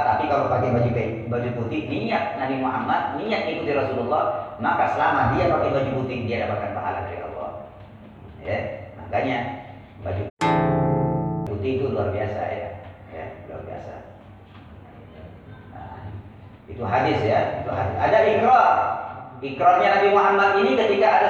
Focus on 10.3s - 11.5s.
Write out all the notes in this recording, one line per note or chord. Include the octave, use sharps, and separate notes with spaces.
D2 A2 C#3 E3 C4 D4 G4 G#4